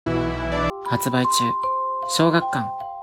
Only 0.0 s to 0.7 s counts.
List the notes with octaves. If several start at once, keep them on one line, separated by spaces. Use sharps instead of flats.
B1 B2 E3 E4
D4 D5